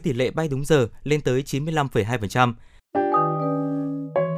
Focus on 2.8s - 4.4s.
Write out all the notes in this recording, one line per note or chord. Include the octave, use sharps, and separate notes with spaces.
D4 F4 G4
D#3 B4 G#5 D#6
C#4 B4 D5
E3 F#4 C#5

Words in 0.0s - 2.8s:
tỷ lệ bay đúng giờ lên tới 95,2%.